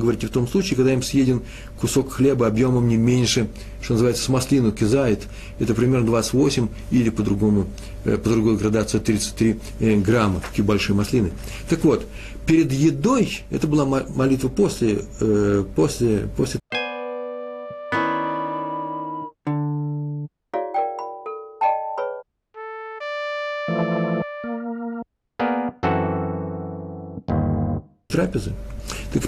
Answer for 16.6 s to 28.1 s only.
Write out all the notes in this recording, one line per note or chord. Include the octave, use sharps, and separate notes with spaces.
B3 C5 D5 G#5
D#3 B3 C#4 E4 B5
D3
E4 F#4 G#4 C#5 D5 F5
A#4 D5 G5
B5
A4
D5 D#5 G5 A5
G#4 B4 C#5 B5
A4
D5
E3 F3 A3
A#3
A#3 B3 G#4 A#4 D5
F#2 E3 C4 F#4 A4 F#5
G1 D#2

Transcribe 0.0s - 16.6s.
говорить и в том случае, когда им съеден кусок хлеба объемом не меньше, что называется, с маслину кизает, это примерно 28 или по-другому, э, по другой градации 33 э, грамма, такие большие маслины. Так вот, перед едой, это была молитва после, э, после, после